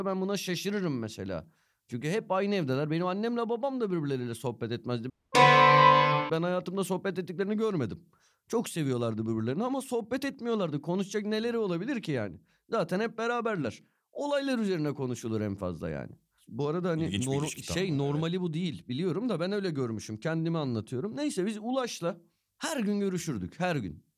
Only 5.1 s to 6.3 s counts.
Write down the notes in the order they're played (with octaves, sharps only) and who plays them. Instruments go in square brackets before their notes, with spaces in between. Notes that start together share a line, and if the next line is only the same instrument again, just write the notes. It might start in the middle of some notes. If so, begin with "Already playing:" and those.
[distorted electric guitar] D3 D4 [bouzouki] B3 [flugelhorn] C5 [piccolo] B5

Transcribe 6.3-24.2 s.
Ben hayatımda sohbet ettiklerini görmedim. Çok seviyorlardı birbirlerini ama sohbet etmiyorlardı. Konuşacak neleri olabilir ki yani? Zaten hep beraberler. Olaylar üzerine konuşulur en fazla yani. Bu arada hani İlginç nor- şey normali bu değil biliyorum da ben öyle görmüşüm. Kendimi anlatıyorum. Neyse biz Ulaş'la her gün görüşürdük her gün.